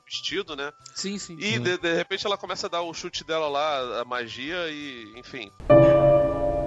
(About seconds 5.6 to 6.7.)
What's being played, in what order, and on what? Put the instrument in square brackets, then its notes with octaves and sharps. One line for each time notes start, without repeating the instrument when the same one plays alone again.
[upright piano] C#3 E3 D5
D5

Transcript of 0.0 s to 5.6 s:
vestido, né? Sim, sim. E de, de repente ela começa a dar o chute dela lá, a magia, e enfim.